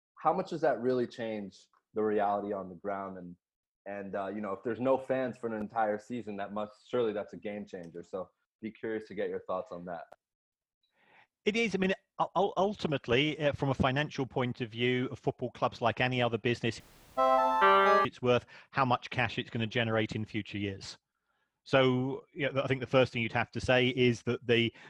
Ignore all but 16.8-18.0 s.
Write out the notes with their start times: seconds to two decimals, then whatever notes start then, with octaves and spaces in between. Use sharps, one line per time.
17.18 C4 E5
17.38 A5
17.62 G3
17.85 G#3 G#5 D#6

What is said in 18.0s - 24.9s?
it's worth how much cash it's going to generate in future years. So, you know, I think the first thing you'd have to say is that the